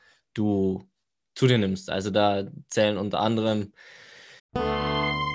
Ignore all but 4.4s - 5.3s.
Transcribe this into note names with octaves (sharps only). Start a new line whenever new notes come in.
D2 D3 A3 B3 C6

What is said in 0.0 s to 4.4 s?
du zu dir nimmst. Also da zählen unter anderem